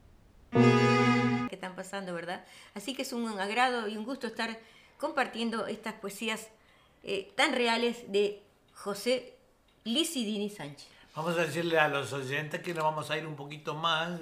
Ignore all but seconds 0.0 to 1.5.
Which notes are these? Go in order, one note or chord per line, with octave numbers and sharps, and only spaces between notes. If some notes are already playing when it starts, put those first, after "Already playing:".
B2 A#3 B3 G#4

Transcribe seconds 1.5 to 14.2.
que están pasando, ¿verdad? Así que es un agrado y un gusto estar compartiendo estas poesías eh, tan reales de José Licidini Sánchez. Vamos a decirle a los oyentes que nos vamos a ir un poquito más